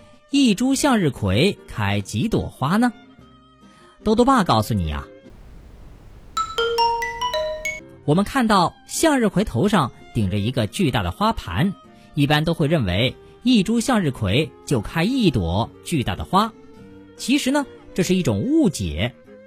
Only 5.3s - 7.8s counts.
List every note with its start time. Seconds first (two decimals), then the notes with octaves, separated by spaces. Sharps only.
6.37 E6
6.58 A#4
6.78 A#5
7.02 B6
7.21 B5
7.34 D#5
7.65 C#7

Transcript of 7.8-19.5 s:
我们看到向日葵头上顶着一个巨大的花盘，一般都会认为一株向日葵就开一朵巨大的花。其实呢，这是一种误解。